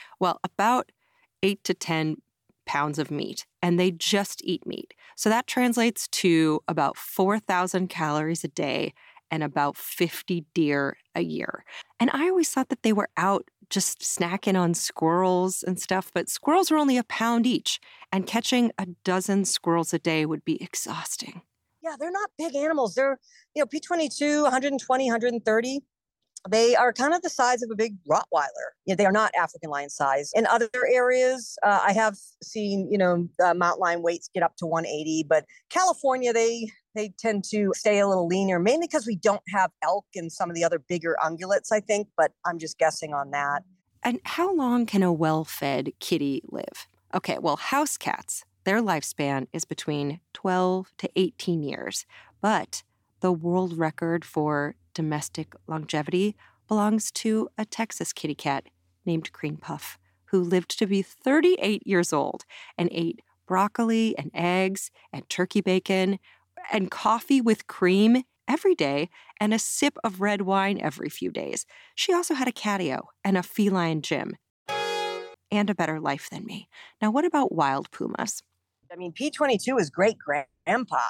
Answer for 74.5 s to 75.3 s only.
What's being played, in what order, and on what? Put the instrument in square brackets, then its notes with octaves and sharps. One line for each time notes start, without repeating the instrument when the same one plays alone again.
[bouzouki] F#3 [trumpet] G#4 [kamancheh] A#4 [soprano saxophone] G#5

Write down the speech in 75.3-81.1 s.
and a better life than me. Now, what about wild pumas? I mean, P22 was great grandpa.